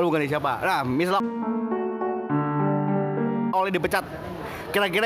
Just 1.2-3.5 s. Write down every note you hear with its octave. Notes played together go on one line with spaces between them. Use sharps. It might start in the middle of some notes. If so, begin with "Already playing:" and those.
Already playing: A#3
A3
F#4
F#4
D3
G3
G3
A#3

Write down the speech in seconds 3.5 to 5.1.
Ole dipecat, kira-kira